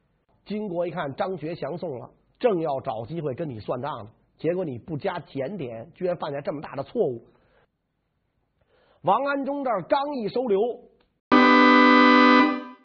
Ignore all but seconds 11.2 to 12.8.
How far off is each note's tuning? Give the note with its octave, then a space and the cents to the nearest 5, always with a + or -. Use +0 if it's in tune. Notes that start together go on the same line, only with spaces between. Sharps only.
B3 +20 D4 +20 G4 +0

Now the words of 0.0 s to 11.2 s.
金国一看张觉降宋了，正要找机会跟你算账呢，结果你不加检点，居然犯下这么大的错误。王安忠这儿刚一收留，